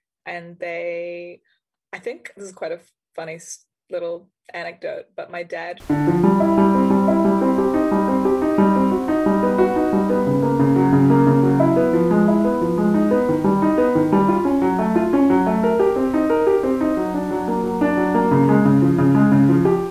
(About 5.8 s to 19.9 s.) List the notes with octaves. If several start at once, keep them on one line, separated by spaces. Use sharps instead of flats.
D3
F3
G3
E4
G3
C4
G3
E4
G3
C4
G4
D#4
G3
C4
G4
D#4
G3
C4
F#4
D#4
G3
B3
F#4
D#4
G3
B3
C#3
A#3
C#3
F#3
C#3
A#3
C#3
F#3
E4
B3
F3
G#3
E4
B3
F3
G#3
D#4
B3
D#3
G3
D#4
B3
D#3
G3
F4
C#4
F#3
A3
F4
C#4
F#3
A3
A#4
G4
C4
D#4
A#4
G4
C4
D#4
F#3
D4
F#3
A#3
F#3
D4
F#3
A#3
C#3
G#3
C#3
F3
C#3
G#3
C#3
F3
G4